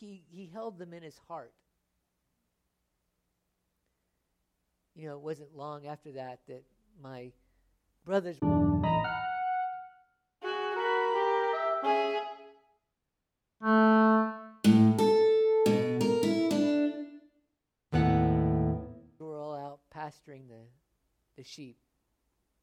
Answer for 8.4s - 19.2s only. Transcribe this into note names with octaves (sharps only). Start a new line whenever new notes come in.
B1 E2 G2 D4
A1 D#5 A#5 B5
F#5 F6
F#4 G#4
F#4 A#4 B5
G4
E5
C#4 G#4 E5
A3
A2
A4
B2
A#4
E4
D4
D#2 A2 B3 E4 F#5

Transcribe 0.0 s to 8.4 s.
he, he held them in his heart. You know, it wasn't long after that that my brothers